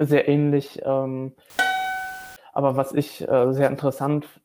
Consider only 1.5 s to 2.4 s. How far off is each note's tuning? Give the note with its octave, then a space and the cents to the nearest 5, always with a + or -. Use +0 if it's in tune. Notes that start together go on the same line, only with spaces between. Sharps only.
F#5 +35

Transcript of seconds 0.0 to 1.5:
sehr ähnlich. Ähm,